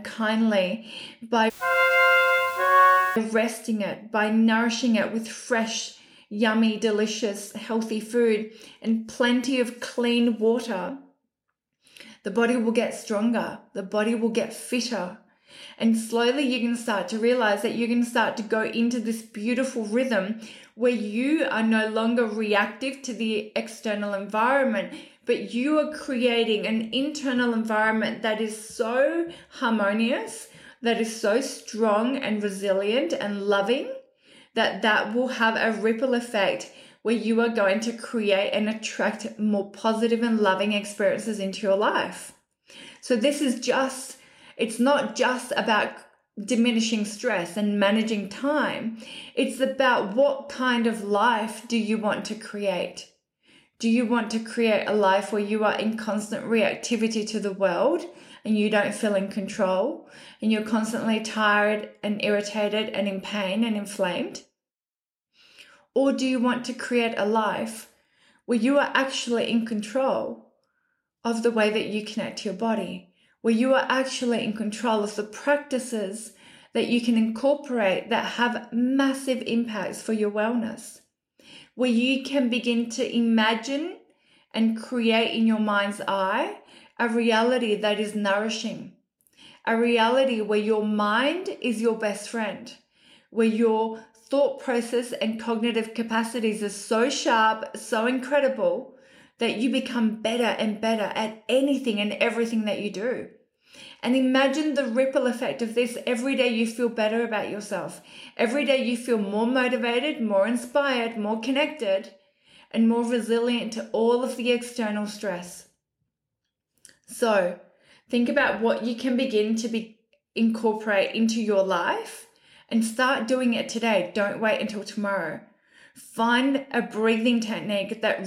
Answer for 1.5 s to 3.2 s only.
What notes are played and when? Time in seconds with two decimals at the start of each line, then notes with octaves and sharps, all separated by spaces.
1.63 C5 F5
2.59 F#4 C#5